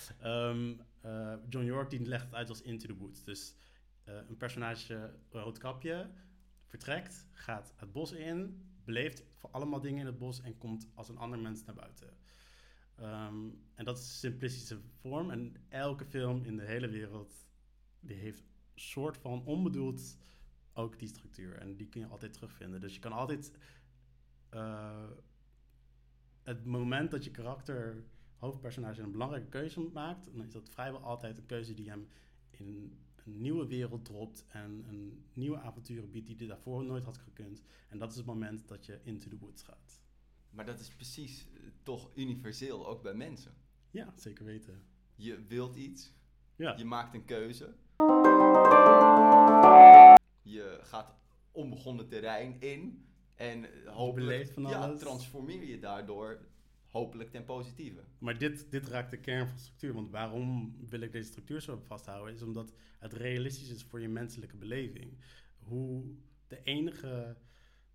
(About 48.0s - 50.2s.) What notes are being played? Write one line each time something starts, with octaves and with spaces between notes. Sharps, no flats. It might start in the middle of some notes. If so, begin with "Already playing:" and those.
Already playing: D#4
C4
G3 C5
G3
D#4
C5
D4 D5
A3
D4
A3
D4
A3
F#3 D5
D4
A3